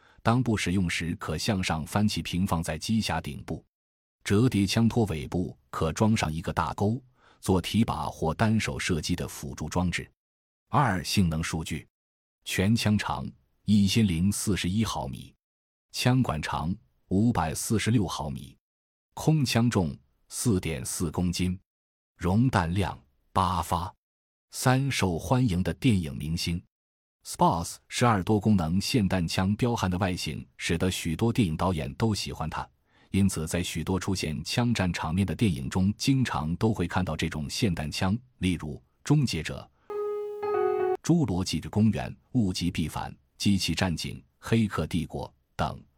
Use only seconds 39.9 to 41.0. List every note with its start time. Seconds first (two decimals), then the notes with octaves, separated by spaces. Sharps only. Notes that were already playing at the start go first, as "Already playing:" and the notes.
Already playing: G#4
40.43 G#4
40.54 F#4
40.80 F#4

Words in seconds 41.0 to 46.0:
《侏罗纪的公园》《物极必反》《机器战警》《黑客帝国》等。